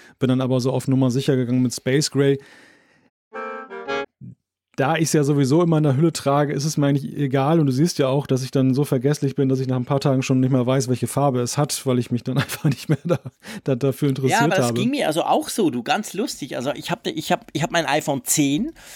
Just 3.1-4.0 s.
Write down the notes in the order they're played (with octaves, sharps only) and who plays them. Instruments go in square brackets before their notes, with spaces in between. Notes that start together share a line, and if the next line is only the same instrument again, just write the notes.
[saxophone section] A3 A#3 C4
G3 A#3
[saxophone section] D#2 A#3 [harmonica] C#4 G#4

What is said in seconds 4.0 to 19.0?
da ich es ja sowieso immer in der Hülle trage, ist es mir eigentlich egal. Und du siehst ja auch, dass ich dann so vergesslich bin, dass ich nach ein paar Tagen schon nicht mehr weiß, welche Farbe es hat, weil ich mich dann einfach nicht mehr da, da dafür interessiert habe. Ja, aber das habe. ging mir also auch so, du, ganz lustig. Also ich habe ich hab, ich hab mein iPhone 10